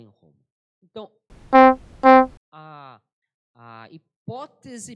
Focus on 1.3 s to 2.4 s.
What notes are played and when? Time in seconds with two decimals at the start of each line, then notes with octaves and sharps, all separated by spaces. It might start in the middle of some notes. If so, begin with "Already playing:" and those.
1.53 C4
2.05 C4